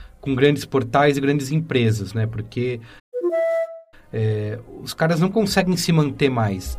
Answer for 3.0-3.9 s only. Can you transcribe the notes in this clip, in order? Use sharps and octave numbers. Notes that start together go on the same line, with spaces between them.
B4
F4
E5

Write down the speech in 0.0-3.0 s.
com grandes portais e grandes empresas, né? Porque